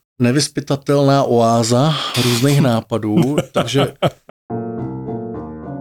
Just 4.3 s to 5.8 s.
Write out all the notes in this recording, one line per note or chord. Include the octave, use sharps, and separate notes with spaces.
A#2 F#3 A3
C2
A#2 F#3 A3
D#2
C#3 F#3 B3 D4